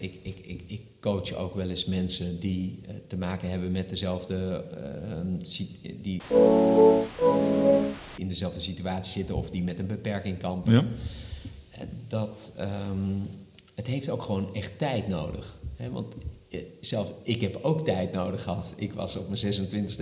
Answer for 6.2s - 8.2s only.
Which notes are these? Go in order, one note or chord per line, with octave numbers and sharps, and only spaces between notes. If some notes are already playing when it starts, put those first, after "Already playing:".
A2 F#3 A3 C#4 B4
A4
A2 E3 G#3 C#4 B4
C#5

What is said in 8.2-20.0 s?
in dezelfde situatie zitten of die met een beperking kampen. Ja. Dat ehm, het heeft ook gewoon echt tijd nodig. Hè? Want eh, zelf ik heb ook tijd nodig gehad. Ik was op mijn 26e